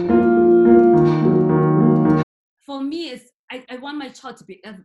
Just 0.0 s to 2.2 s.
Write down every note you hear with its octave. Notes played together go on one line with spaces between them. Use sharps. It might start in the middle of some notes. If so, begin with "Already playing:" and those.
Already playing: F3
A#3 F4
F3
A#3 F4
D#3
F#3 A#3
D#3
F#3 A#3
D#3